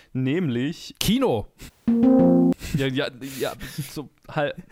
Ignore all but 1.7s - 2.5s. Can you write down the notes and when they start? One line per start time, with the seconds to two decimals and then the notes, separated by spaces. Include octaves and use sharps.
1.88 A#3
2.03 C4
2.19 F3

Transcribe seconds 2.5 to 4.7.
Ja, ja, ja, so halt,